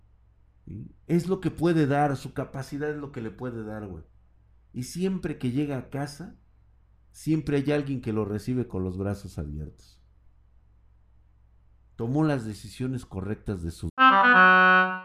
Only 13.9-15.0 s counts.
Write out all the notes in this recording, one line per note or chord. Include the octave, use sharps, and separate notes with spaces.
C4
G3
B3
F#3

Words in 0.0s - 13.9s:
Es lo que puede dar, su capacidad es lo que le puede dar, güey. Y siempre que llega a casa, siempre hay alguien que lo recibe con los brazos abiertos tomó las decisiones correctas de su